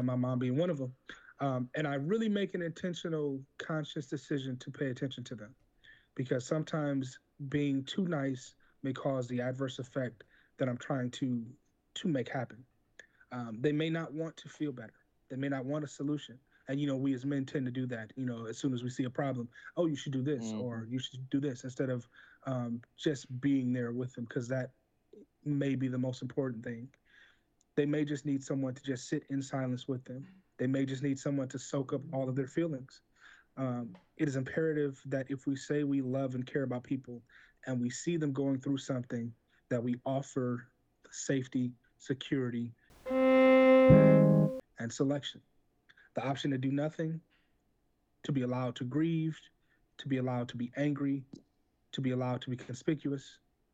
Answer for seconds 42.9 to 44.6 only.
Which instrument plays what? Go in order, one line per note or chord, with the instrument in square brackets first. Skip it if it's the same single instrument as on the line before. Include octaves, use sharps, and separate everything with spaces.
[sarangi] C4
[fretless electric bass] D#3 G3 G#3